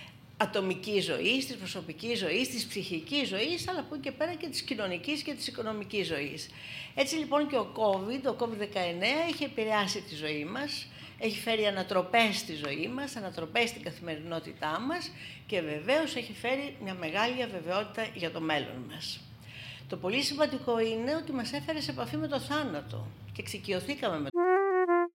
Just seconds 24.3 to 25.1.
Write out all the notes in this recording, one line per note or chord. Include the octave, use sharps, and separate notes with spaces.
F4
F#4
G4
F#4
F4